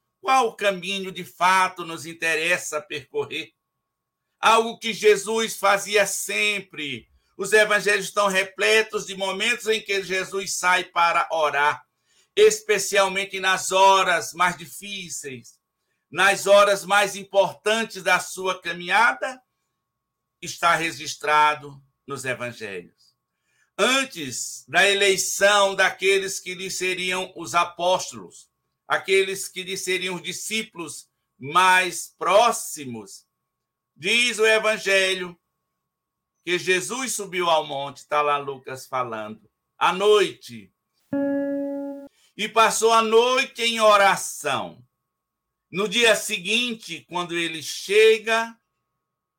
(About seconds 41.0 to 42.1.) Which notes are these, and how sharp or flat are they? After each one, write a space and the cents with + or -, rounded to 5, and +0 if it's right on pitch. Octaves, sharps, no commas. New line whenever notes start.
C#4 +20